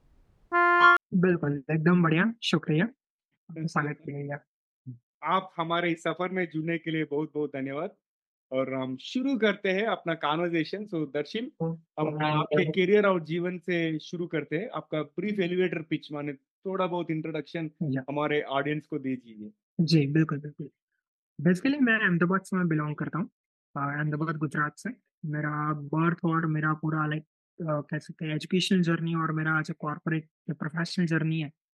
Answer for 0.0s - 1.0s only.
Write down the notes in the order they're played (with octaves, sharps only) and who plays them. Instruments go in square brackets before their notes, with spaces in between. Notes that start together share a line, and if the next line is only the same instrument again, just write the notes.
[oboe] F4
[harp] C6 C#6 F6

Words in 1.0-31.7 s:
बिल्कुल एकदम बढ़िया शुक्रिया। स्वागत के लिए आप हमारे इस सफ़र में जुड़ने के लिए बहुत बहुत धन्यवाद। और हम शुरू करते हैं अपना कॉन्वर्जेशन सो दर्शिल हम आपके करियर और जीवन से शुरू करते हैं। आपका ब्रीफ एलिवेटर पिच माने थोड़ा बहुत इंट्रोडक्शन हमारे ऑडियंस को दीजिए। जी बिल्कुल बिल्कुल। बेसिकली मैं अहमदाबाद से मैं बिलोंग करता हूँ अहमदाबाद गुजरात से। मेरा बर्थ और मेरा पूरा लाइक कह सकते हैं एजुकेशनल जर्नी और मेरा जो कॉर्पोरेट प्रोफेशनल जर्नी है।